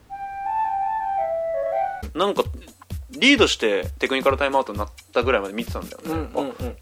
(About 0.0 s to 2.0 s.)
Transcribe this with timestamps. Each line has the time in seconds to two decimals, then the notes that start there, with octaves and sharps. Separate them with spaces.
0.10 G5
0.46 A5
0.65 G5
0.82 A5
1.00 G5
1.18 E5
1.54 C#5
1.63 E5
1.72 G5
1.82 F#5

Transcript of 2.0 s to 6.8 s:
なんかリードしてテクニカルタイムアウトになったぐらいまで見てたんだよね、うんうんあうん。